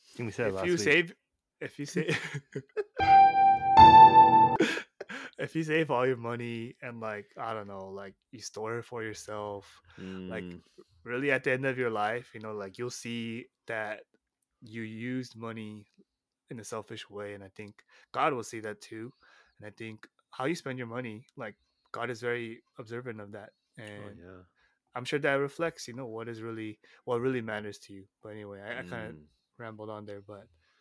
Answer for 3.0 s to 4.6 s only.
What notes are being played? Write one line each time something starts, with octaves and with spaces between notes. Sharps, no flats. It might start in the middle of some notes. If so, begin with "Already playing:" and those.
Already playing: G5
A5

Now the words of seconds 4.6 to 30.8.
if you save all your money and like i don't know like you store it for yourself like Mm. really at the end of your life you know like you'll see that you used money in a selfish way and i think god will see that too and i think how you spend your money like god is very observant of that Oh, and yeah. i'm sure that reflects you know what is really what really matters to you but anyway i, I kind of Mm. rambled on there but